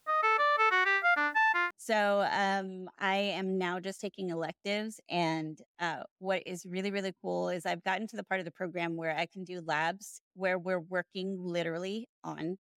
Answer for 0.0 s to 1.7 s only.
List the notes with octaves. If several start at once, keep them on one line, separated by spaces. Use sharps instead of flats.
D#5
A4
D5
A4
F#4
G4
F5
D4
A5
F4